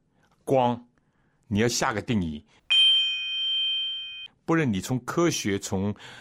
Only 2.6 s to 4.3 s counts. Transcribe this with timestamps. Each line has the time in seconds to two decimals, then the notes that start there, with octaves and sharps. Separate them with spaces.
2.70 D#7 G7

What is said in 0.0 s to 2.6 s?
光，你要下个定义，